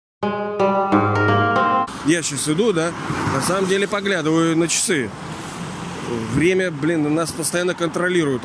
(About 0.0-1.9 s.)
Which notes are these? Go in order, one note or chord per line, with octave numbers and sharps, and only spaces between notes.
G#3
G3
G#2
A#4
A#3
C4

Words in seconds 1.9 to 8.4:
я сейчас иду, да, на самом деле поглядываю на часы время, блин, нас постоянно контролирует.